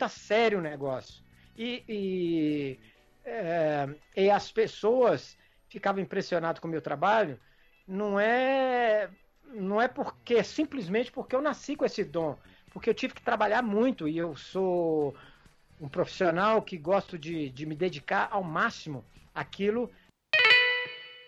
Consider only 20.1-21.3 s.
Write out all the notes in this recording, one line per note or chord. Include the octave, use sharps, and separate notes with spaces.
D#5
B4
A4
B4